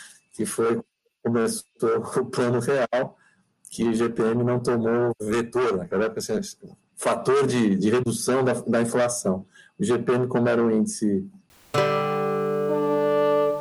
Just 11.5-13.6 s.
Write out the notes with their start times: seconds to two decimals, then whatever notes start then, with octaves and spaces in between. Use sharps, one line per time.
11.74 D3 G3
12.71 D4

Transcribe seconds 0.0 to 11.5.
que foi começou o plano real, que o GPM não tomou vetor, naquela época, assim, fator de, de redução da, da inflação. O GPM, como era um índice